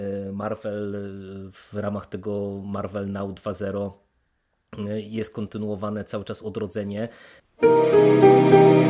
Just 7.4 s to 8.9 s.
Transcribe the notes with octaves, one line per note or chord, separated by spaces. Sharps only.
C3 E3 G3 A#3 D#4 A#4
G#4
G4
G4